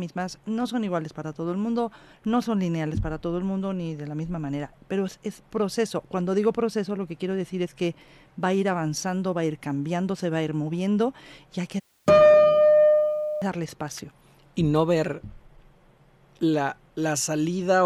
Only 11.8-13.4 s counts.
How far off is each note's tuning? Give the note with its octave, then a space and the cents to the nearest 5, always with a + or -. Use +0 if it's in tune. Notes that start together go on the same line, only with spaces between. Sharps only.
D#5 -45